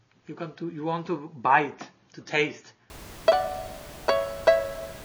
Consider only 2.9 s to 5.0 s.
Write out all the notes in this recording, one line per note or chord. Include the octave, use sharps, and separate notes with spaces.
E5
D5 F#5
C#5 E5
C#5 E5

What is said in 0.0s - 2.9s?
You want to you want to bite, to taste